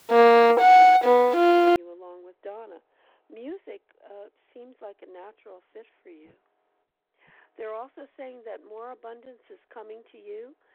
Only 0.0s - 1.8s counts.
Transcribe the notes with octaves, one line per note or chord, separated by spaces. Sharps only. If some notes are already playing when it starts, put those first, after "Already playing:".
A#3
F#5
B3
F4